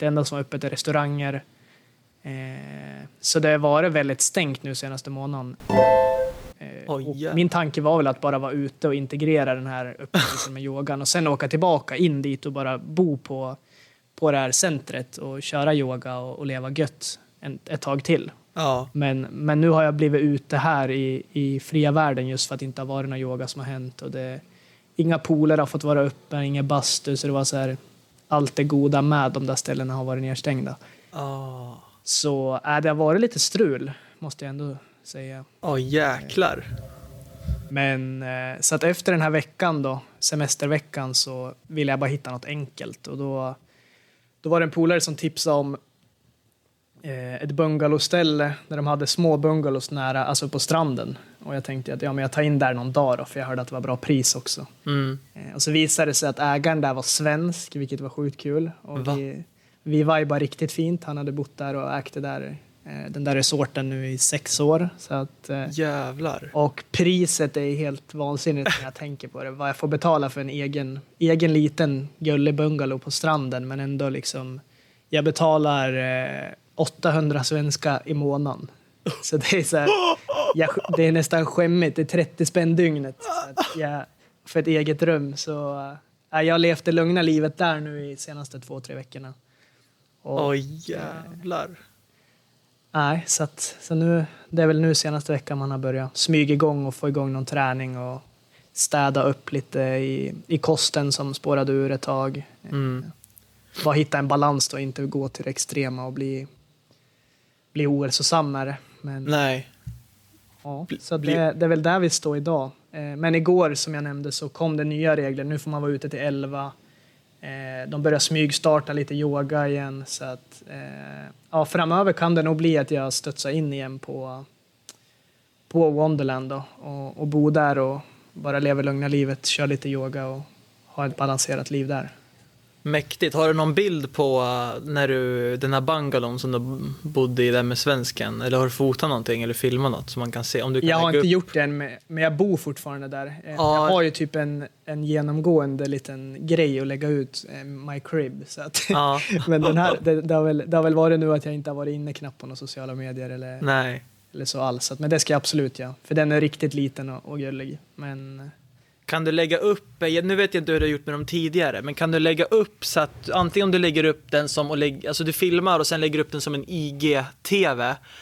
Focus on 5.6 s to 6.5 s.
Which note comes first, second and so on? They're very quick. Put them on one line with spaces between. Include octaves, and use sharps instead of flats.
A5 E5 C5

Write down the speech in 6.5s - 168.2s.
Jävlar. min tanke var väl att bara vara ute och integrera den här upplevelsen med yogan och sen åka tillbaka in dit och bara bo på, på det här centret och köra yoga och, och leva gött en, ett tag till. Ja. Men, men nu har jag blivit ute här i, i fria världen just för att det inte har varit någon yoga som har hänt. Och det, inga pooler har fått vara öppna, inga bastu, så det var så här, allt det goda med de där ställena har varit nedstängda. Ah. Så äh, det har varit lite strul, måste jag ändå säga. Åh jäklar. Men eh, så att efter den här veckan då, semesterveckan, så ville jag bara hitta något enkelt. Och då, då var det en polare som tipsade om eh, ett bungalowställe där de hade små bungalows nära, alltså på stranden. Och jag tänkte att ja, men jag tar in där någon dag då, för jag hörde att det var bra pris också. Mm. Eh, och så visade det sig att ägaren där var svensk, vilket var sjukt kul. Och Va? vi, vi vibade riktigt fint. Han hade bott där och ägt där, eh, den där resorten nu i sex år. Så att, eh, Jävlar. och priset är helt vansinnigt när jag tänker på det. Vad jag får betala för en egen, egen liten gullig bungalow på stranden. Men ändå liksom, jag betalar eh, 800 svenska i månaden. Så det är, så här, jag, det är nästan skämmigt. Det är 30 spänn dygnet. Jag, för ett eget rum. Så eh, jag har levt det lugna livet där nu i senaste två, tre veckorna. Och, Oj jävlar. Nej, så, att, så nu, det är väl nu senaste veckan man har börjat smyga igång och få igång någon träning och städa upp lite i, i kosten som spårade ur ett tag. Mm. Bara hitta en balans då, inte gå till det extrema och bli, bli ohälsosam med det. Men, Nej. ja, så det, det är väl där vi står idag. Eh, Men igår, som jag nämnde, så kom det nya regler. Nu får man vara ute till 11. Eh, de börjar smygstarta lite yoga igen. Så att, eh, ja, framöver kan det nog bli att jag studsar in igen på, på Wonderland då, och, och bo där och bara leva lugna livet, köra lite yoga och ha ett balanserat liv där. Mäktigt. Har du någon bild på uh, när du, den här bungalown som du bodde i där med svensken? Eller har du fotat någonting eller filmat något som man kan se? Om du kan Jag har inte upp- gjort det än, men jag bor fortfarande där. Eh, Ja. Jag har ju typ en, en genomgående liten grej att lägga ut, eh, My Crib. Så att, Ja, men den här, det, det, har väl, det har väl varit nu att jag inte har varit inne knappt på några sociala medier eller, nej. eller så alls. Så att- Men det ska jag absolut göra, för den är riktigt liten och, och gullig. Men Kan du lägga upp, nu vet jag inte hur du har gjort med dem tidigare, men kan du lägga upp så att antingen om du lägger upp den som, och lägg, alltså du filmar och sen lägger upp den som en IG-TV,